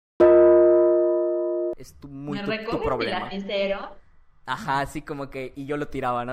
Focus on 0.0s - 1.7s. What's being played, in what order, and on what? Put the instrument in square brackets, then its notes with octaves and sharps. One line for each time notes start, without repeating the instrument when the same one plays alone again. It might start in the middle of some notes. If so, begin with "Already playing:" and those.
[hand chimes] F4 A#4 D#5